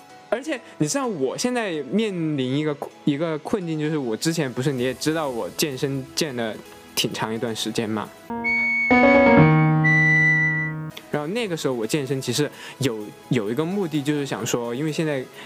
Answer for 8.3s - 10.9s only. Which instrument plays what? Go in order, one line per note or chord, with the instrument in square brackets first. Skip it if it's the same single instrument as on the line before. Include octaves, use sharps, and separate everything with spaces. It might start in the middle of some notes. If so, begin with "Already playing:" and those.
Already playing: [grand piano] A#3
[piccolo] C#7
[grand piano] B3
C#4
C#4
A#3
D#3
[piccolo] B6